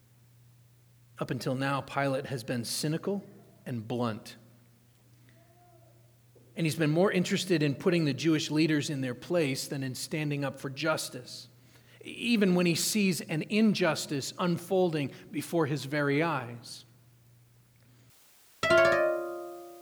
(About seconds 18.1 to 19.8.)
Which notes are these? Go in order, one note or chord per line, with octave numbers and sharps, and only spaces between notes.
E5
F4
C#5
D5
D#5